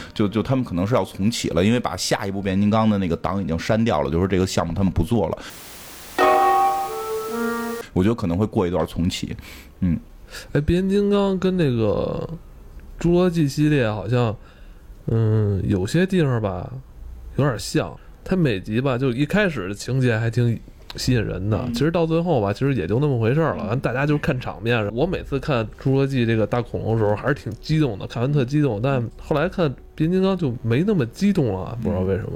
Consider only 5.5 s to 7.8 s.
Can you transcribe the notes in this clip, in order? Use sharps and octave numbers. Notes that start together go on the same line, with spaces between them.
F#4 D#5 G5 C#6
A4
A#3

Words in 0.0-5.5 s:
就就他们可能是要重启了，因为把下一部变形金刚的那个档已经删掉了，就是这个项目他们不做了。